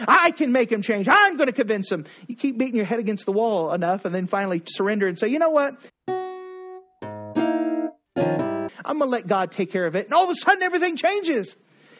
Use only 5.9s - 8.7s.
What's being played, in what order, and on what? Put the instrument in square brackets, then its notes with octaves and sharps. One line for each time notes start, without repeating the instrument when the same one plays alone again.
[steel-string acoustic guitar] F#4
G#2
A#3 D#4 E4 D#5 F5
D#3 F3 F#3 C#4 F4
G#2 G3 E4